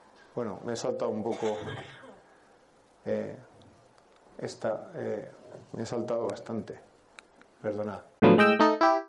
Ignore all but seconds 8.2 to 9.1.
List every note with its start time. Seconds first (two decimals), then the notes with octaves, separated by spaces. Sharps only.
8.22 A2 D3 F3 F#3 B3
8.37 A2 G#3 D#5 G5 E6
8.59 A3 D#4 A4
8.81 E4 G4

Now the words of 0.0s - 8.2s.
bueno, me he saltado un poco. Eh, esta, eh, me he saltado bastante. Perdona,